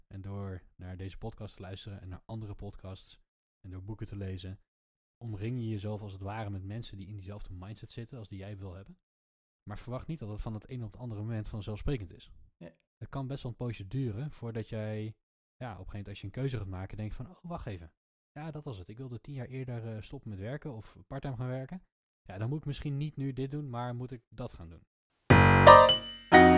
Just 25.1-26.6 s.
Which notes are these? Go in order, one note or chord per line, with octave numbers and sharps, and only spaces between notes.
F#1
C5 D5 D#5 A#5 B5 D6
F#7
F2 D#4 F#4 F#5 A#6